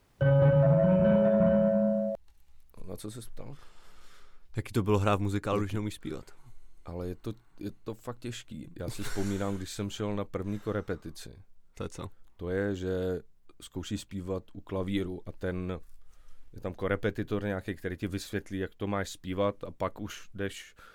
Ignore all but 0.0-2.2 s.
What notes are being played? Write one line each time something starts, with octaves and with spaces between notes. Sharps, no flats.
C#3 C#5
D3 C#5
D3
E3 E5
F#3 C#5
F#3
G#3 C#5
E5
F#3
G#3 C#5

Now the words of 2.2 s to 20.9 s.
na co se ptal? Jaký to bylo hrát v muzikálu, když neumíš zpívat? Ale je to, je to fakt těžký. Já si vzpomínám, když jsem šel na první korepetici. To je co? To je, že zkouší zpívat u klavíru a ten je tam korepetitor nějaký, který ti vysvětlí, jak to máš zpívat a pak už jdeš